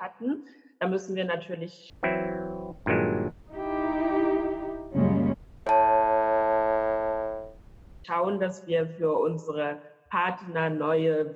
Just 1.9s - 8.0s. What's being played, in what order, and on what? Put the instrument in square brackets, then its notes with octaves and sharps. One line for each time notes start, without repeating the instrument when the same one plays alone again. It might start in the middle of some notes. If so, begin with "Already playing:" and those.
[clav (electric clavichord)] E3 F#3 C4 E4
G2 A#2 D#3 F#3 G#3
[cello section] D#4 E4 G4
F#2 A#2 C#3 G3 G#3 C#4
[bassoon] A2 [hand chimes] C#5 A5